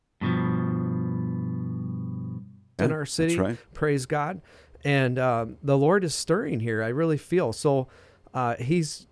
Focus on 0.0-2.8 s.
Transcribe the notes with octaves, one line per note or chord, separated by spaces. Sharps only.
G2 B2 D3 F3